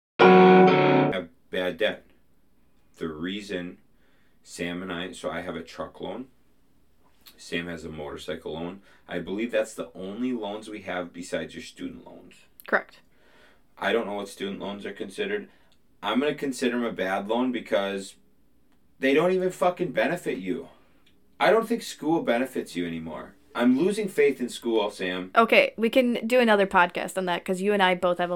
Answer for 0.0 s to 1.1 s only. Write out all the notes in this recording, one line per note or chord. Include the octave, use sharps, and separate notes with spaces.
E2 F#3 F#4 A#4 G5 B5
F2 D3 F#3 A4